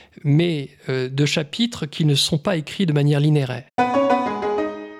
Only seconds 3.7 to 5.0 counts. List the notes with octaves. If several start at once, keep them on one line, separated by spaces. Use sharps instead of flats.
B3 B4
C#4 C#5
B3 B4
G#3 G#4
G#3 G#4
D#4 D#5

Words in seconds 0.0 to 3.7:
mais euh, de chapitres qui ne sont pas écrits de manière linéaire.